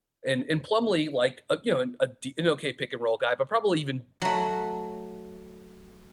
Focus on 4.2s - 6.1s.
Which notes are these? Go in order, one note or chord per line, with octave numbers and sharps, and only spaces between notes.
F#3 A3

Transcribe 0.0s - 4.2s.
and and plumlee like a, you know a, an okay pick and roll guy but probably even